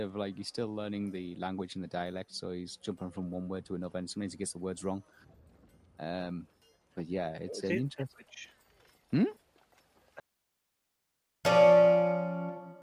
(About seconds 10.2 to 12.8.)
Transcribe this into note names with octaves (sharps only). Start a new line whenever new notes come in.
F3 C#4 D5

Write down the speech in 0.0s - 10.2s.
of like he's still learning the language and the dialect, so he's jumping from one word to another, and sometimes he gets the words wrong. Um, but yeah, it's an it interesting language. Hmm?